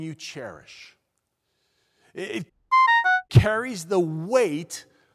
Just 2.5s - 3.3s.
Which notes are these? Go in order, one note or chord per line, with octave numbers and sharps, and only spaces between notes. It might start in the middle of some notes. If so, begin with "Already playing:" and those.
C6
A#5
F#5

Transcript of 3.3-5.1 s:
carries the weight